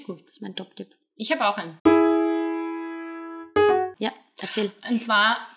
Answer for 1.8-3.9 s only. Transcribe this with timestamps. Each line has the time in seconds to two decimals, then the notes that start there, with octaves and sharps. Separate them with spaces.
1.85 E4 G#4
3.56 G#4
3.69 F#4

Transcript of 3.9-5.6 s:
Ja, erzähl. Und zwar,